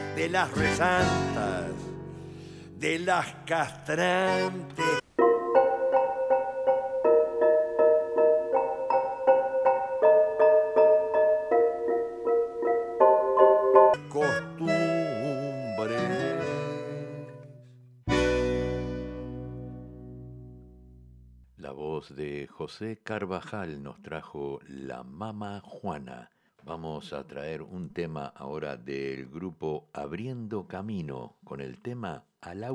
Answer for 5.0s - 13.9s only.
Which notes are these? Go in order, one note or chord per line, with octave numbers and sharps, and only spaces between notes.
F4 A#4 F5 C6
C5 G5 A#5
C5 G5 A#5
C5 G5 A#5
C5 G5 A#5
F4 A#4 D#5 A#5
F4 A#4 D#5 A#5
F4 A#4 D#5 A#5
F4 A#4 D#5 A#5
C5 G5 A#5
C5 G5 A#5
C5 G5 A#5
C5 G5 A#5
A4 D#5 A#5
A4 D#5 A#5
A4 D#5 A#5
A4 D#5 A#5
F4 A#4 F5
F4 A#4 F5
F4 A#4 F5
F4 A#4 F5
G4 C5 D#5 A5 C6
G4 C5 D#5 A5 C6
G4 C5 D#5 A5 C6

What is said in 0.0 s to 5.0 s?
de las rezantas de las castrantes